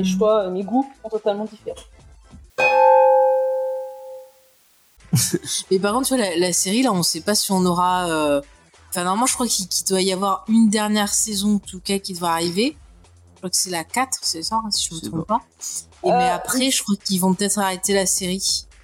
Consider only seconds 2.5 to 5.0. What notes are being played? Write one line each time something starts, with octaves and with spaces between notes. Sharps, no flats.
C5 G#5 A5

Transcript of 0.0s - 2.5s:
choix, mes goûts sont totalement différents.